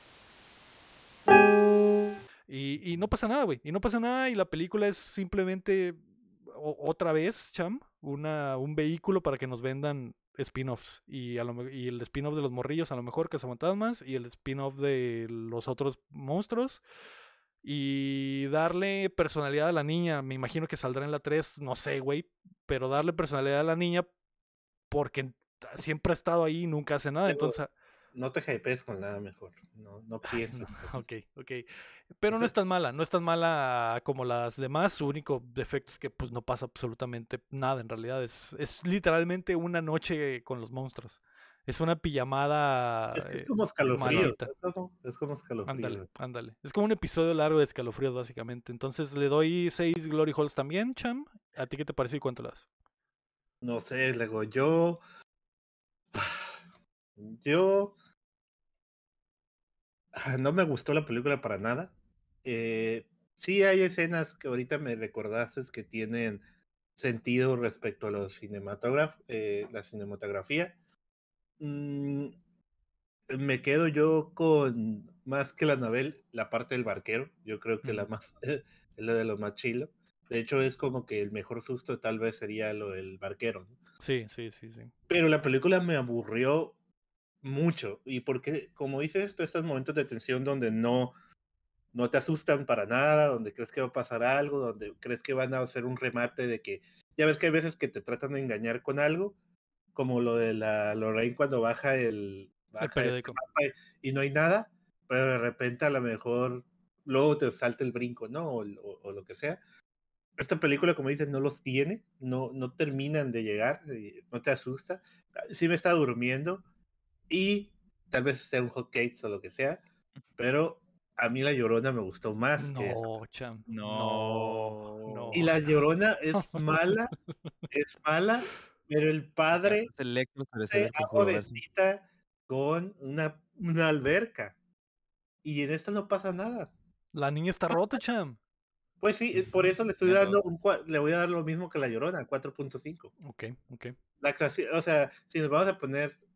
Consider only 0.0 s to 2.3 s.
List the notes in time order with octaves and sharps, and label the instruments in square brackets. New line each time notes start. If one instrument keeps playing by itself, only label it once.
[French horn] G#3 [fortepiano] G4 G#5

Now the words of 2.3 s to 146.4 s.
Y, y no pasa nada, güey. Y no pasa nada y la película es simplemente otra vez, Cham, una, un vehículo para que nos vendan spin-offs. Y, y el spin-off de los morrillos, a lo mejor que se más. Y el spin-off de los otros monstruos y darle personalidad a la niña. Me imagino que saldrá en la 3, no sé, güey, pero darle personalidad a la niña porque siempre ha estado ahí y nunca hace nada. Entonces. No te hypees con nada mejor. No, no pienses. ok, ok. Pero no es tan mala, no es tan mala como las demás. Su único defecto es que pues no pasa absolutamente nada en realidad. Es, es literalmente una noche con los monstruos. Es una pijamada. Es, es como escalofríos. Es como escalofríos. Ándale, ándale. Es como un episodio largo de escalofríos, básicamente. Entonces le doy seis Glory Halls también, Cham. ¿A ti qué te parece y cuánto las? No sé, luego yo. Yo. Ah, no me gustó la película para nada. Eh, sí hay escenas que ahorita me recordaste que tienen sentido respecto a los cinematografía, eh, la cinematografía Mm, me quedo yo con más que la Anabel, la parte del barquero. Yo creo que la más es la de lo más chilo. De hecho, es como que el mejor susto tal vez sería lo del barquero. Sí, sí, sí, sí. Pero la película me aburrió mucho. Y porque, como dices, tú estos momentos de tensión donde no, no te asustan para nada, donde crees que va a pasar algo, donde crees que van a hacer un remate de que, ya ves que hay veces que te tratan de engañar con algo como lo de la Lorraine cuando baja el, periódico. y, no hay nada, pero de repente a lo mejor luego te salta el brinco, ¿no? O, lo que sea. Esta película, como dices, no los tiene, no, no terminan de llegar, no te asusta. Sí me está durmiendo y tal vez sea un hot cake o lo que sea, pero a mí la llorona me gustó más. No, que cham. No, no. Y la llorona es mala, es mala, pero el padre se agua bendita con una, una alberca. Y en esta no pasa nada. La niña está rota, Cham. Pues sí, por eso le estoy dando un le voy a dar lo mismo que la Llorona, 4.5. Ok, ok. La o sea, si nos vamos a poner